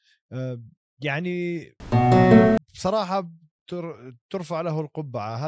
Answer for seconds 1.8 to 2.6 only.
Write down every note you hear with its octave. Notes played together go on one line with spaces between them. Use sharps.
B2
F#3
A3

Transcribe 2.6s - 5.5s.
بصراحة تر- ترفع له القبعة.